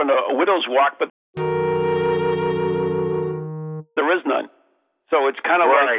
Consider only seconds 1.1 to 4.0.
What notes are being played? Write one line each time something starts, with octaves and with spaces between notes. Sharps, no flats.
F#2 D#3 F#4 A4 A#4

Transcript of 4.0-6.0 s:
there is none. So it's kind of Right.